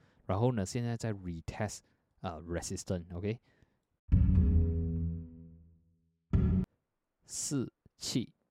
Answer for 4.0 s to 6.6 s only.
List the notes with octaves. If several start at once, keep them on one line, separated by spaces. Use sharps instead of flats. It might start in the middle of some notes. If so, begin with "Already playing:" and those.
F#2
E2
F#2